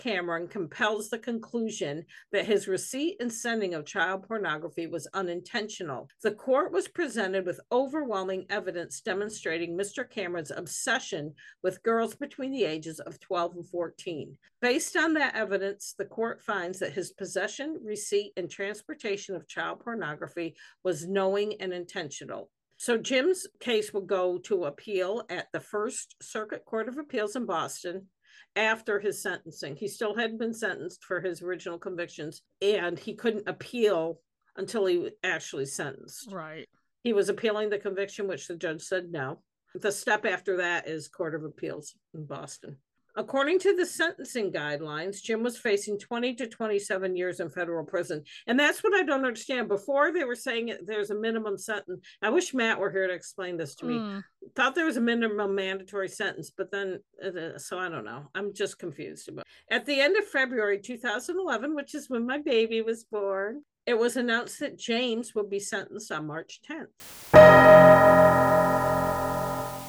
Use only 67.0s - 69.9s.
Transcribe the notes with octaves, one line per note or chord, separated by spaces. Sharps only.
F1 D#5